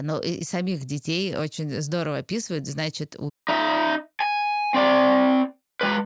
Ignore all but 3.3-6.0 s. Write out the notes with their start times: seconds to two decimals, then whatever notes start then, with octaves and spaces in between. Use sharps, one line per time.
3.49 D#4 E5
4.20 G#5
4.74 C4 D5
5.81 G#3 B4